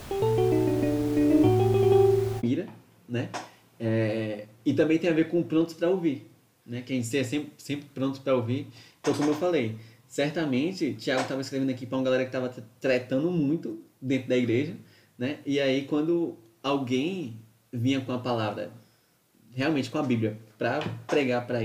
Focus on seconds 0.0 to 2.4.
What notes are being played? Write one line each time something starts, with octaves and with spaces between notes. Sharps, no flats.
G4
A#2 A4
F#4
D#4
D4
D4
D4
D#4
A2 F#4
G4
G4
F#4
G4